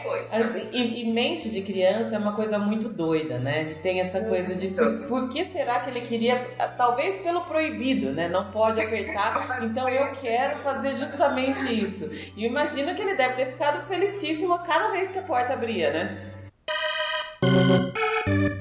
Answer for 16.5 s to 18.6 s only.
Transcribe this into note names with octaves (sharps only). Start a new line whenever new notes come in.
D#5 B5 G6
C3 F#3 C6 F#6
A4 F#5 G#5
G2 D5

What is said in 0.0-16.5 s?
coisa. E, e, mente de criança é uma coisa muito doida, né? Tem essa coisa de por, por, que será que ele queria, talvez pelo proibido, né? Não pode apertar, então eu quero fazer justamente isso. E imagina que ele deve ter ficado felicíssimo cada vez que a porta abria, né?